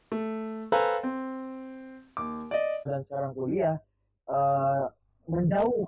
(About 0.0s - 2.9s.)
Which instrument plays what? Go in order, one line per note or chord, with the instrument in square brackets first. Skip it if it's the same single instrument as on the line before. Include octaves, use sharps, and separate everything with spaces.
[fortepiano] A3
A4 B4 C5 F5 G#5 A#5
C4
D#2 D6
D5 D#5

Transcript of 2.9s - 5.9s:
dan sekarang kuliah eh, menjauh.